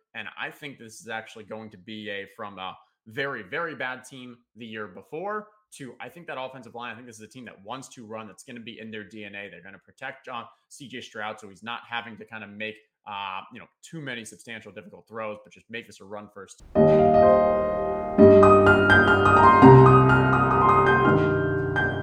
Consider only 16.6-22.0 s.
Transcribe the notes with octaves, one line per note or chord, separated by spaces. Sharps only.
D#2 D#3 G3 D#5
F5
D#5
C5
G2 G3 D#5
D#6
F6
G6
F6
D#6
A#5
C6
C2 C3 G3 A#5
D#6
F6
D#6
D#6
C6
D#6
G6
G2 D#3 G3 F6
G6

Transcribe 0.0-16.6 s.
And I think this is actually going to be a from a very, very bad team the year before to I think that offensive line. I think this is a team that wants to run. That's going to be in their DNA. They're going to protect John CJ Stroud, so he's not having to kind of make uh, you know too many substantial difficult throws, but just make this a run first